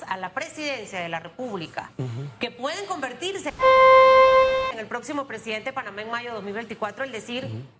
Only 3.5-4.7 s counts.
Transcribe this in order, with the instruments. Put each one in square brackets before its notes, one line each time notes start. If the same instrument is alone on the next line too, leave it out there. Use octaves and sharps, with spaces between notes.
[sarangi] C5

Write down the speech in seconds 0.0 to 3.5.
a la presidencia de la República, que pueden convertirse